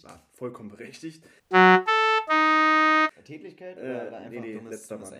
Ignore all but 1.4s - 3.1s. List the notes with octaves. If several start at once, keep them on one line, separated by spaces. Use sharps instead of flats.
F#3
A4
D#4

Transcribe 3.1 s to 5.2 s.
Tätigkeit oder, Äh, oder einfach nee, nee, dummes, letzter dummes Mann.